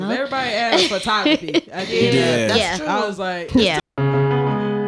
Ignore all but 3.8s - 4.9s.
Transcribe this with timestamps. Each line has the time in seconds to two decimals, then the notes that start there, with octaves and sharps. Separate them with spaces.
3.98 C#3
4.14 C#3
4.31 B3
4.47 G#3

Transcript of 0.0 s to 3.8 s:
you 'cause know? Everybody added photography. I did. Yeah. That's Yeah. true. I was like, there's Yeah.